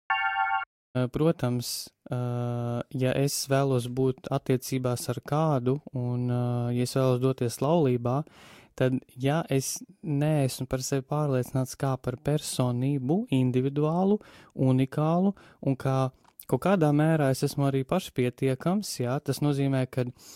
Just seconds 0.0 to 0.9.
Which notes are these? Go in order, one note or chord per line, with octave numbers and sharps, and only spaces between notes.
G5 A5 C#6 F6